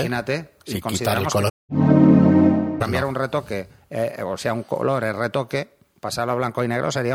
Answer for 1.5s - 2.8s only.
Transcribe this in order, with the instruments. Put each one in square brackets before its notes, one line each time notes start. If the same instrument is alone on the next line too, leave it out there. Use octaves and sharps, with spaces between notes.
[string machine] F#2 D3 A3 C4 D#4